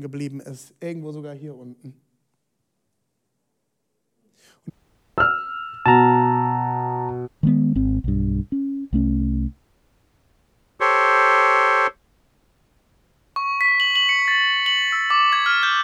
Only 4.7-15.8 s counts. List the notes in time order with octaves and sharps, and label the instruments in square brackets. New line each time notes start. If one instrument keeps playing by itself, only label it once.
[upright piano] E6 F6
[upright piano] B2 [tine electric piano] A5 A#5
[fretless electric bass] D#3 G#3 B3
G#1 C4
B1 G2
C#4
C2 A3 C#4
[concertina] G4 A4 C5 C#5
[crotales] C#6
B6
F#7
F#7
C#7
A6
F#7
E6
D6
G#6
F6
G6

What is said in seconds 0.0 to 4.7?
geblieben ist, irgendwo sogar hier unten. Und